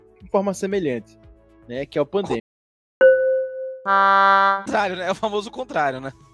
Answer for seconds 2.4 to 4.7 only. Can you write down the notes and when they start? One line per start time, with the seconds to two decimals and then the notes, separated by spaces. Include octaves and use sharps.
3.01 C5
3.87 G3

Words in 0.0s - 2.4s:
de forma semelhante, né, que é o Pandemic.